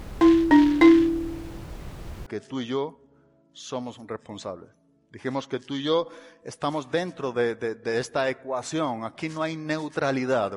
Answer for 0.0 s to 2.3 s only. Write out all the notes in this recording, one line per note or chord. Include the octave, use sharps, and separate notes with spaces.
E4
D4
E4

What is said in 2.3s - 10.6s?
que tú y yo somos responsables. Dijimos que tú y yo estamos dentro de, de, esta ecuación. Aquí no hay neutralidad,